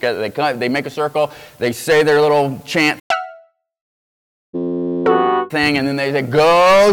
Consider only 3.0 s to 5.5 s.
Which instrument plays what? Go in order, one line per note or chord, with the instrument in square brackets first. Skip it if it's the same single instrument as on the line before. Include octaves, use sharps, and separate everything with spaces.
[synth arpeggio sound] E5 F#5 F6
[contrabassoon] F2
[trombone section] G2 B3 F#4 [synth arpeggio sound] A4